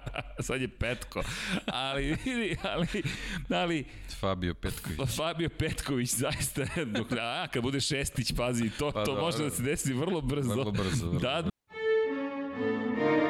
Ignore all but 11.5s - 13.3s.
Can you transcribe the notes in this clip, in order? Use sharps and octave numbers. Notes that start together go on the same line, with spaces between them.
A4
C#4
A2 B3 A4
D3 D#4 F4 A#4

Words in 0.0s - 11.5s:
Sad je petko. Ali, ali, ali... Fabio Petković. Fabio Petković, zaista. Dok, a, kad bude šestić, pazi, to, pa, to da, može da se desi vrlo brzo. Vrlo brzo. Vrlo da, brzo.